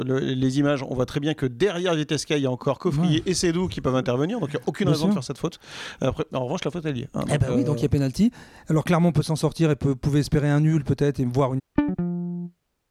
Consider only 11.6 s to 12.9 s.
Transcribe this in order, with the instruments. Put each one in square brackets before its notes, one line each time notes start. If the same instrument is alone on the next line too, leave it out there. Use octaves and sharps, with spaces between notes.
[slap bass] D4
F#3
F3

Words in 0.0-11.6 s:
les images, on voit très bien que derrière Vitesca, il y a encore Coffrier et Cédou qui peuvent intervenir, donc il n'y a aucune raison de faire cette faute. En revanche, la faute elle y est. Hein. Eh ben oui, donc il y a penalty. Alors clairement, on peut s'en sortir et pouvait espérer un nul peut-être et voir une